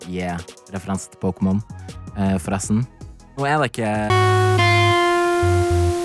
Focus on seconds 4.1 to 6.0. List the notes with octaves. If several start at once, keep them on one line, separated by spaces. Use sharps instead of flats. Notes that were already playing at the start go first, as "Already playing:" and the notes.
Already playing: G#2 F#4
F4
F#2
F2